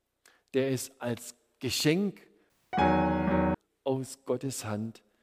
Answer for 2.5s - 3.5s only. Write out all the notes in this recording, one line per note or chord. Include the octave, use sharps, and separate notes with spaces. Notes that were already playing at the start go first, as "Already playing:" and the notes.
F#5
E2 D#3 F#3 G#5
E2 D#3 F#3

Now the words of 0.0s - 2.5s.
der es als Geschenk